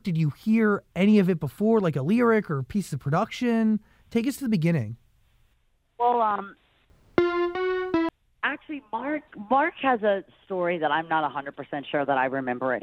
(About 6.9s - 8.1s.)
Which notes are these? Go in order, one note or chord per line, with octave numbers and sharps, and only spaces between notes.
F4
F#4
E4